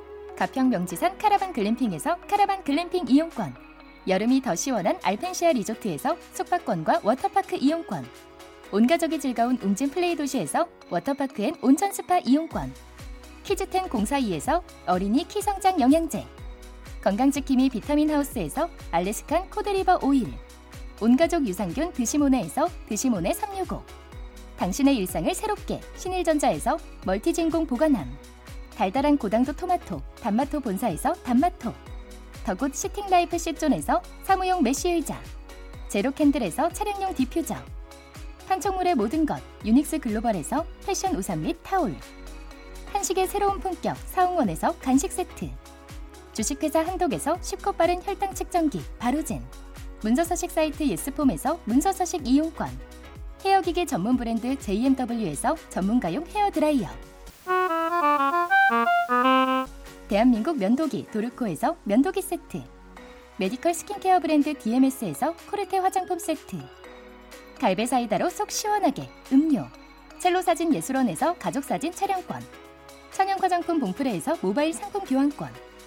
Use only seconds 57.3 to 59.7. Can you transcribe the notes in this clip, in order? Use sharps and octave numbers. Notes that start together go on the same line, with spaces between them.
F#4
E4
F4
D4
C#4
F4
G5
A#3
F5
B3
C4
C4